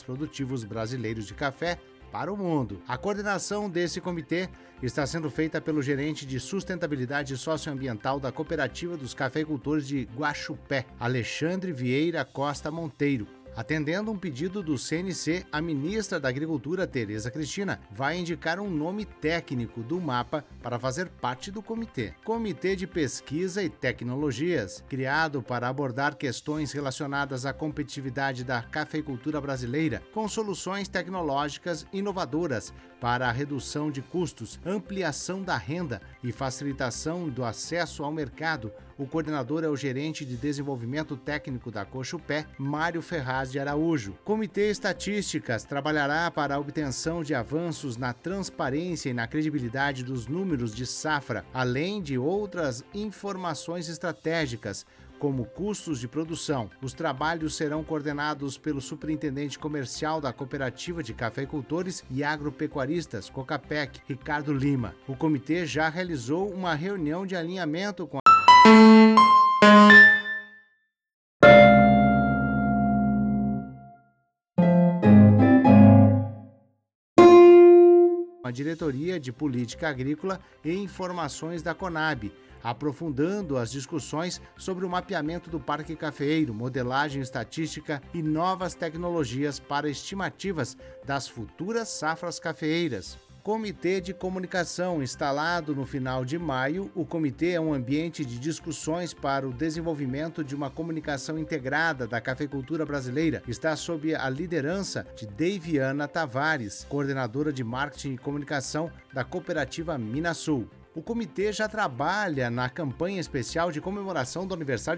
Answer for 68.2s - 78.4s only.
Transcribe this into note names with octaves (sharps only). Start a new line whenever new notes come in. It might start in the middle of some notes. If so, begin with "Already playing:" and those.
E6
B5
A3
C6
G#3
A6
C#2 C3 G#3 D5 F5
F3 E5
G#2 C3 G#4 D#5
C4 E4 F#4 D5
G#2 C3 A#3 C#5 E5 G#5
F4